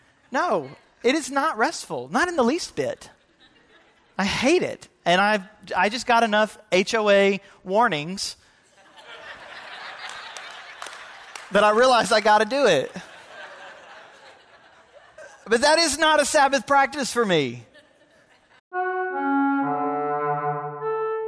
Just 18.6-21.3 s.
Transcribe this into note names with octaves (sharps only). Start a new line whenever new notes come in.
F#4
C#4
D3
A4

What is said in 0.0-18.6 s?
no, it is not restful, not in the least bit. I hate it, and I I just got enough HOA warnings that I realized I got to do it. But that is not a Sabbath practice for me.